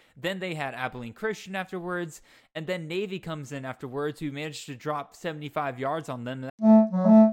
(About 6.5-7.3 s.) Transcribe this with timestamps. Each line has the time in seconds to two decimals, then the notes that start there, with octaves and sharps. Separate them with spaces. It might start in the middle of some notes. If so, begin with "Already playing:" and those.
6.61 A3
6.91 F#3
7.05 A3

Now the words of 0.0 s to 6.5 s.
Then they had Abilene Christian afterwards, and then Navy comes in afterwards, who managed to drop 75 yards on them, and